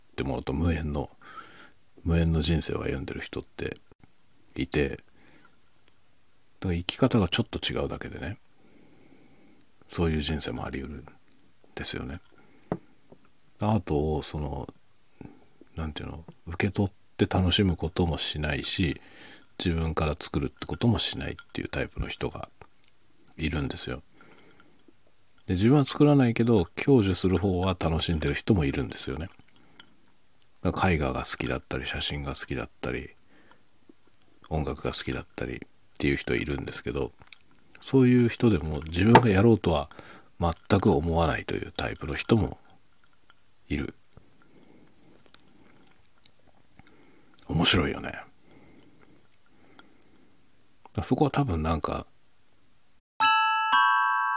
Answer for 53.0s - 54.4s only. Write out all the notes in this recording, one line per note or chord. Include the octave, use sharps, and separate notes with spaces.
A5 E6 G#6 E7 F#7
B5 C#6 G6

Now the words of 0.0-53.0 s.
てものと無縁の、無縁の人生を歩んでる人っていて、だから生き方がちょっと違うだけでね、そういう人生もあり得るんですよね。アートをその、なんていうの、受け取って楽しむこともしないし、自分から作るってこともしないっていうタイプの人がいるんですよ。で自分は作らないけど、享受する方は楽しんでる人もいるんですよね。絵画が好きだったり、写真が好きだったり、音楽が好きだったりっていう人いるんですけど、そういう人でも自分がやろうとは全く思わないというタイプの人もいる。面白いよね。そこは多分なんか、